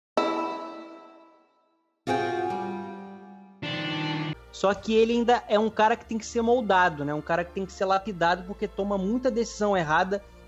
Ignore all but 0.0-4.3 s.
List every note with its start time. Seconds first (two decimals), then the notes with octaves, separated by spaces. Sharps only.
0.17 E4
2.07 F4 F#4 G#4 F#5 G5
2.50 G3
3.63 D#3 F3 D4